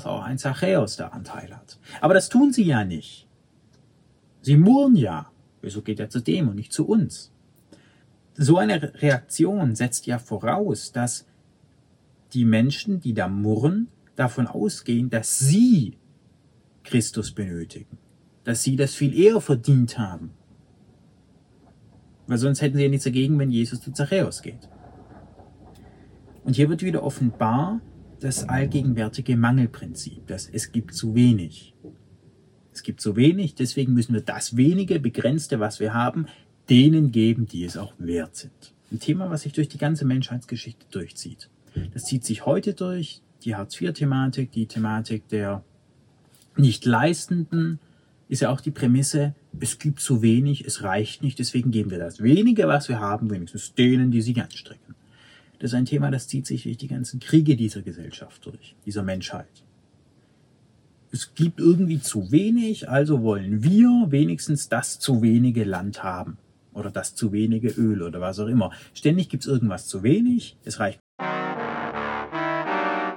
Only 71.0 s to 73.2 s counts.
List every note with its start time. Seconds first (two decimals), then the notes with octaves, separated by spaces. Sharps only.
71.20 D#3 F#3 C4
71.55 A1 G#2 D3 D#3 A#3
71.92 D2 A2
72.32 D#3 D#4 E4
72.65 F#3 G3 A#3 D4 D#4 G4